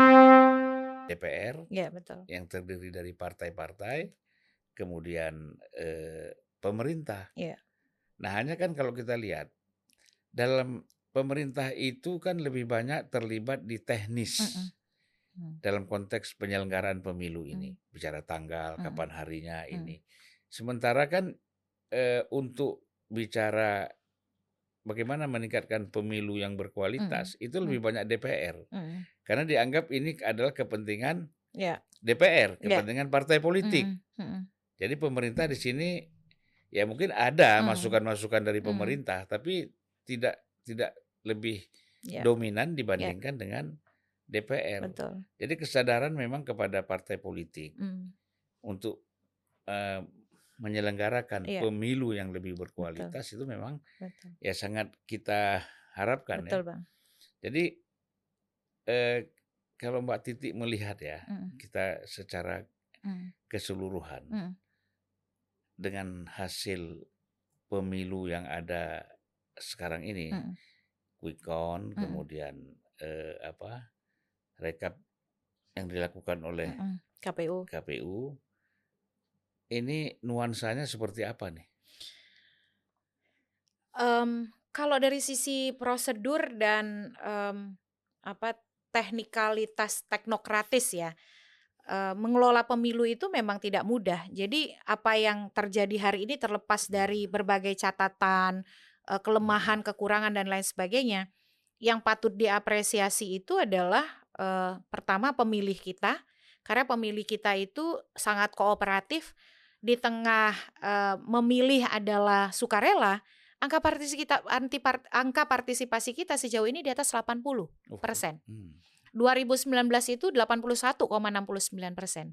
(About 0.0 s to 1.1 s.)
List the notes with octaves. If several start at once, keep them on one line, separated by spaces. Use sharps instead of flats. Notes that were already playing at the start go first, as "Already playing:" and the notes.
Already playing: C4